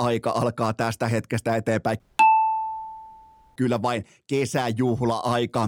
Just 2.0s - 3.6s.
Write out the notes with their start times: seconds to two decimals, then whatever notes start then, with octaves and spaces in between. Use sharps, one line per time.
2.19 A5